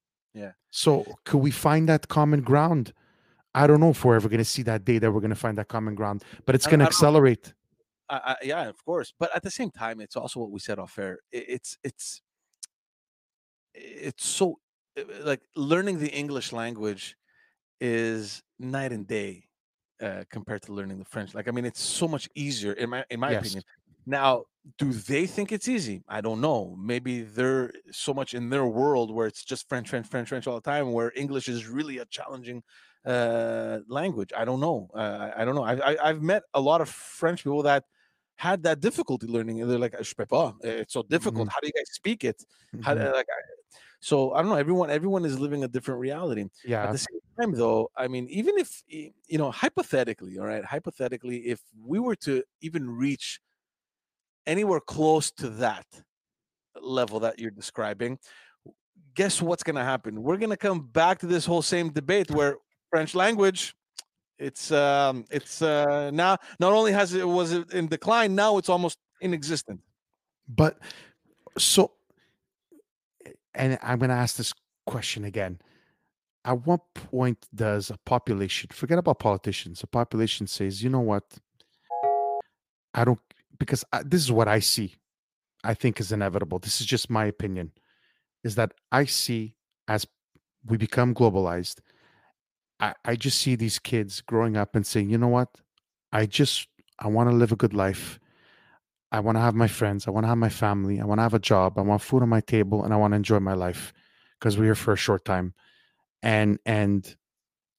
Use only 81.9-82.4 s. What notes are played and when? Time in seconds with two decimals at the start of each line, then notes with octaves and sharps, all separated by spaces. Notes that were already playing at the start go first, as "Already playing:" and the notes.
Already playing: B4 D5 F5 G#5
82.03 G#4 F5